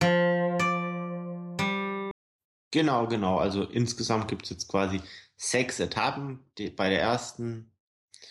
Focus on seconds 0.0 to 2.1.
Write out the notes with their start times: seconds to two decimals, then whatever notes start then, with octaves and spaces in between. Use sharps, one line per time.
0.01 F3
0.59 D5
1.59 G3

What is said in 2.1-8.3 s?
Genau, genau. Also insgesamt gibt's jetzt quasi sechs Etappen. Die, bei der ersten